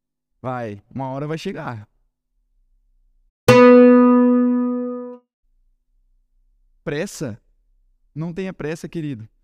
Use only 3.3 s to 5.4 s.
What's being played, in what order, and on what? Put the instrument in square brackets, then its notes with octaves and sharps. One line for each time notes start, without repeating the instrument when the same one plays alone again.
[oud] B3 B4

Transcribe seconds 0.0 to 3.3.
Vai, uma hora vai chegar.